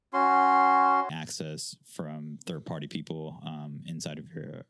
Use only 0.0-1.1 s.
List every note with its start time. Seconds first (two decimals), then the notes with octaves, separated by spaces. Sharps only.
0.13 C#4 F#4 C6